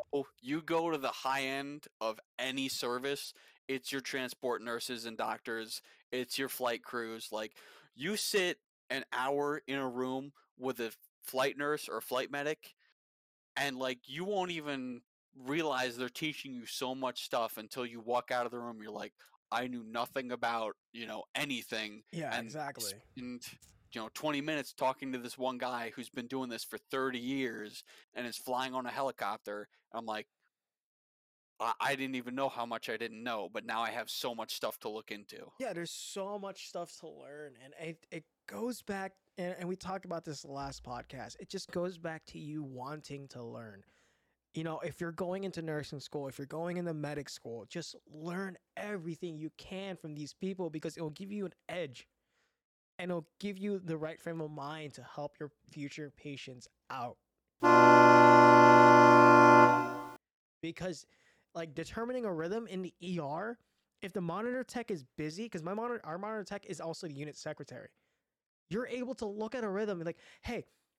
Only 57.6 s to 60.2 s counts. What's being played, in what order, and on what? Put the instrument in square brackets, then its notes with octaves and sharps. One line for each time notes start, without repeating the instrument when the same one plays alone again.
[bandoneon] B2 D4 F4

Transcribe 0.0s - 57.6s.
go you go to the high end of any service, it's your transport nurses and doctors, it's your flight crews. Like you sit an hour in a room with a flight nurse or flight medic and like you won't even realize they're teaching you so much stuff until you walk out of the room you're like I knew nothing about, you know, anything yeah, and exactly. and you know 20 minutes talking to this one guy who's been doing this for 30 years and is flying on a helicopter i'm like I, I didn't even know how much i didn't know but now i have so much stuff to look into Yeah, there's so much stuff to learn, and it it goes back, and, and we talked about this last podcast. It just goes back to you wanting to learn. You know, if you're going into nursing school, if you're going into medic school, just learn everything you can from these people because it will give you an edge and it'll give you the right frame of mind to help your future patients out.